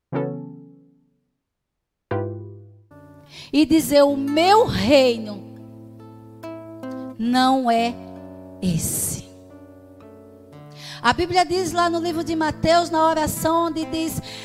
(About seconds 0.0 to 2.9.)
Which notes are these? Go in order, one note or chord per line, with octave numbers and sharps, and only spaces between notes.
C#3 E3 F#3 B3 C#4 A4
G#2 E4 F4 G4 B4